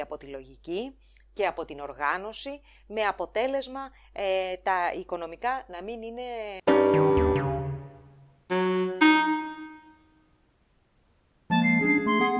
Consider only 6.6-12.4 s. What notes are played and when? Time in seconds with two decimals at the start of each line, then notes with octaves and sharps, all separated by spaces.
6.68 G2 C#4 D#4 D5
6.94 D#3
7.17 D#2
7.36 C#3
8.50 F#3
9.01 D#4
11.50 F3 G#3 A#3 A5
11.63 C7
11.81 C#4 D4 G#4
12.06 A3 C6
12.20 B3 G#4 F#5